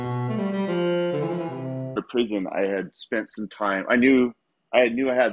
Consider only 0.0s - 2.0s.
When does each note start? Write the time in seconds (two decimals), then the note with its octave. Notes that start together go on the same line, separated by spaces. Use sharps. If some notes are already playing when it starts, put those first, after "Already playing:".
Already playing: B2
0.29 A3
0.37 G3
0.52 G3
0.68 F3
1.13 D3
1.21 E3
1.29 F3
1.39 E3
1.49 C3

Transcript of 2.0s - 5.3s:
to prison, I had spent some time. I knew I knew I had